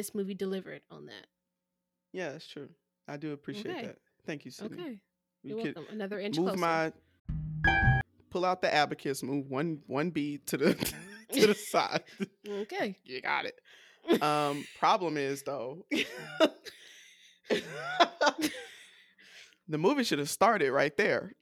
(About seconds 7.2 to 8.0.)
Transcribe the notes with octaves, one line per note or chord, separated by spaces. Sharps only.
D#3
E4 G5 G#6
C3 A3